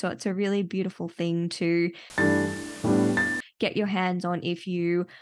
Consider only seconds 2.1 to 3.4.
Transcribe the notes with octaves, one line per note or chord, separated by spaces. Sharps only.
G2 E3 A3 D4 A6
A2 G3 B3 D4
A6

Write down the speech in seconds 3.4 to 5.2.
get your hands on if you